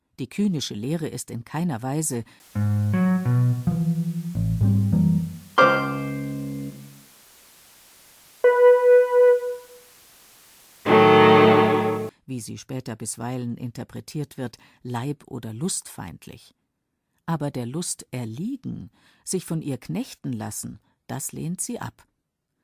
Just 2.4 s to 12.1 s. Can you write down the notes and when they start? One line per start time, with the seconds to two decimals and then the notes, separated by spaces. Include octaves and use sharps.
2.55 G#2
2.94 F#3
3.25 B2
3.67 E3 F3
4.35 A1
4.61 G#2 G3 C4
4.92 F#2 E3 G3 A#3
5.58 C#2 C5 C6 D6 F6
8.44 B4
10.85 A2 D#3 F#3 A3